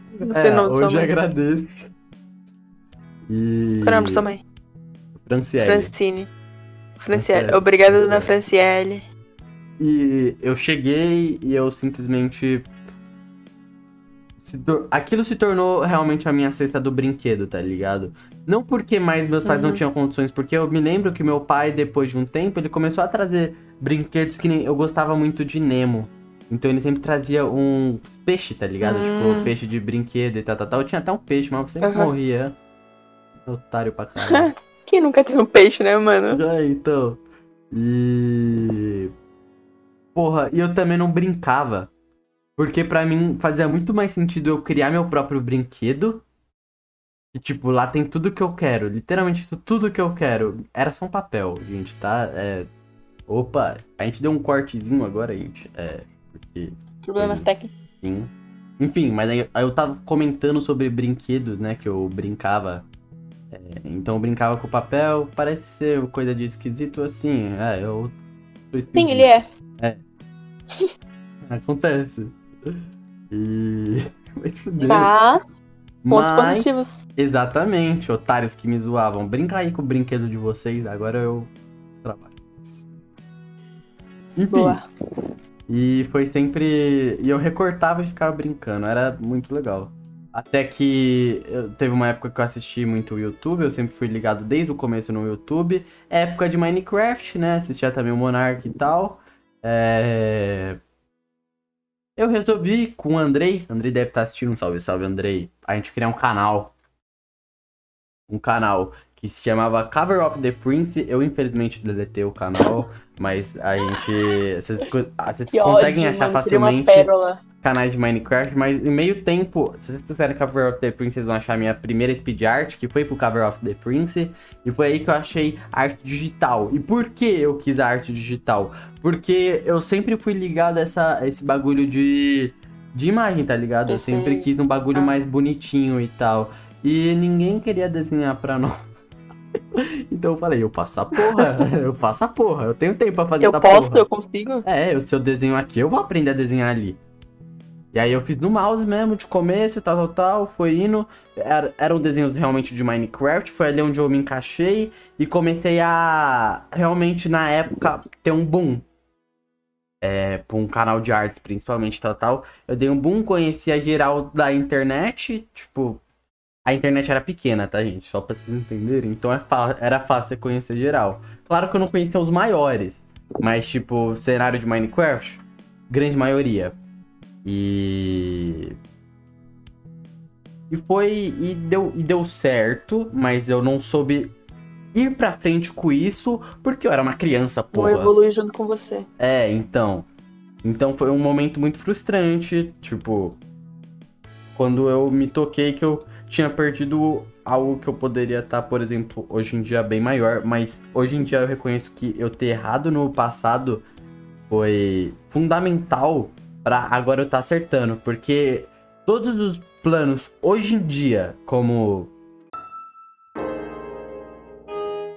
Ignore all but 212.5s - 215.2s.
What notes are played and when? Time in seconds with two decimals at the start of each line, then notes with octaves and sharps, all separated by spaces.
212.53 E6
213.35 A#1 D#2 A3 D#4 G#4 C5
214.67 E2 D#4 G#4